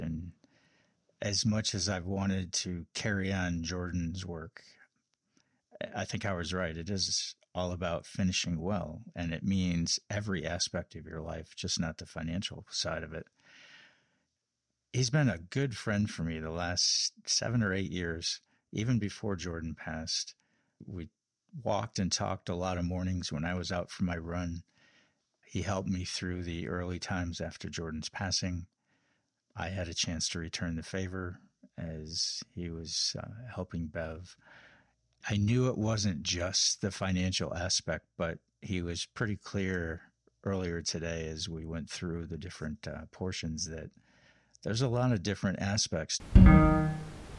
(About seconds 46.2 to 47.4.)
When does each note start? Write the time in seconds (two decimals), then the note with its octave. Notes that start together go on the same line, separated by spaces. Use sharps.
46.35 F#3
46.46 D#3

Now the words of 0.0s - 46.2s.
And as much as I've wanted to carry on Jordan's work, I think I was right. It is all about finishing well, and it means every aspect of your life, just not the financial side of it he's been a good friend for me the last seven or eight years, even before Jordan passed. We walked and talked a lot of mornings when I was out for my run. He helped me through the early times after Jordan's passing. I had a chance to return the favor as he was uh, helping Bev. I knew it wasn't just the financial aspect, but he was pretty clear earlier today as we went through the different uh, portions that there's a lot of different aspects